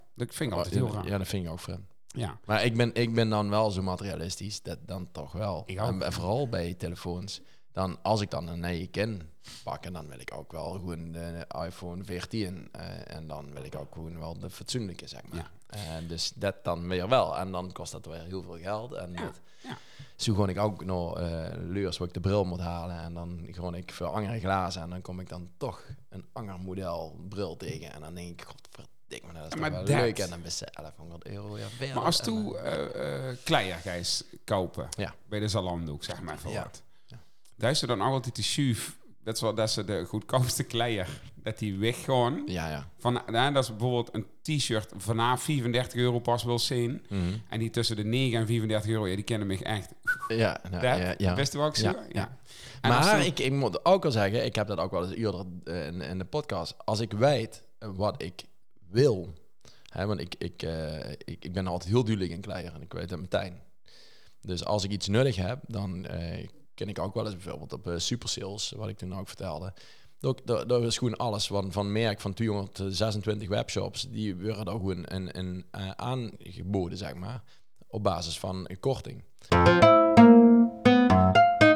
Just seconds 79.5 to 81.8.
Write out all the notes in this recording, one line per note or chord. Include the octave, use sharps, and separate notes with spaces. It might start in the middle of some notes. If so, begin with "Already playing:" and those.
F2
F3
E4
A#3
B3
F#2
F5
D#4